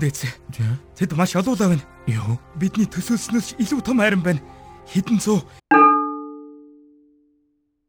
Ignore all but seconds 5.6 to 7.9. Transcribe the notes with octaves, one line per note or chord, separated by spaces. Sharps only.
D4 A4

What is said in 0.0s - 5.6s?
дээдсэ. Тэд маш олоолаа байна. Юу? Бидний төсөөлснөөс илүү том хайран байна. Хэдэн зуун,